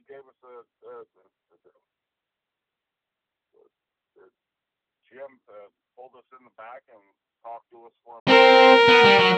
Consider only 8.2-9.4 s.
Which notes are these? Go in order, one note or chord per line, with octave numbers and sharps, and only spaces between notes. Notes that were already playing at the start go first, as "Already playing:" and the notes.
C4 A#4
B3
G3
F#3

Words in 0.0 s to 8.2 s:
gave us a, a, a, a, a Jim uh, pulled us in the back and talked to us for